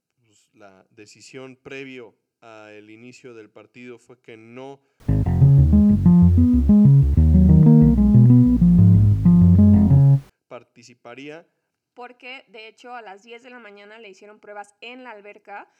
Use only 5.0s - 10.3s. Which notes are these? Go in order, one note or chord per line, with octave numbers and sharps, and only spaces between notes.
G#1
F1
C#3
D#2
G#3
F#1
F3
F2
B3
C#2
G#3
C#3
C#2
D#2
F#3
D#3
A#3
B1
G#3
B2
B3
A#1
F3
G#2
A#1
G#1
F3
F#2
G#3
F1
C#3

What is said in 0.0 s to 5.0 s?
pues, la decisión previo al inicio del partido fue que no